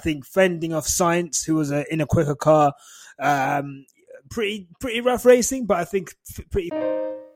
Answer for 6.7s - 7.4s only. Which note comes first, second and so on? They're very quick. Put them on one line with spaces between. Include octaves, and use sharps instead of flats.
D#4 D5 C5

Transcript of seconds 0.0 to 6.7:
think fending off Sainz, who was a, in a quicker car, um, pretty pretty rough racing, but I think f- pretty